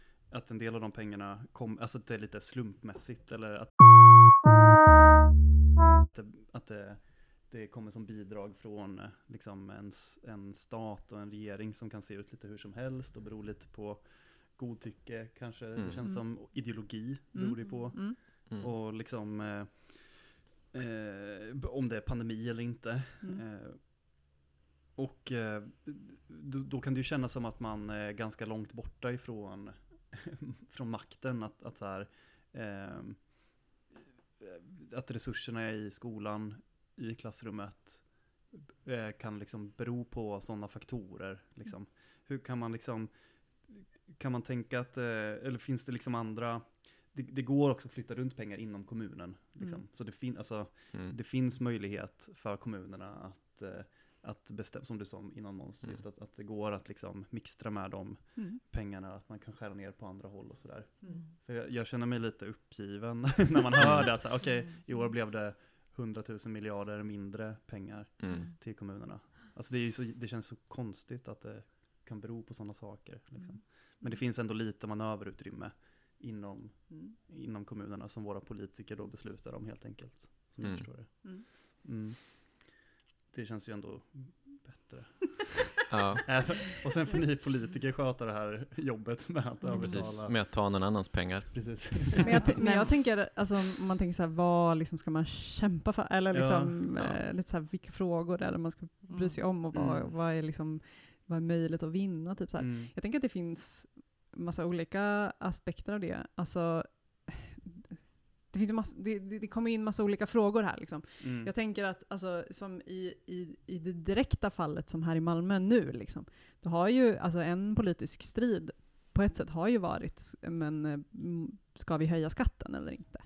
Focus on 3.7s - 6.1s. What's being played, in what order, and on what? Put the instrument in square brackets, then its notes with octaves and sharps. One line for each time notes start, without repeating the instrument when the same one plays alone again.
[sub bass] A#2 [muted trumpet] C#6
[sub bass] A2 [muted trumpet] D#4
[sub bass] D2
[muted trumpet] E4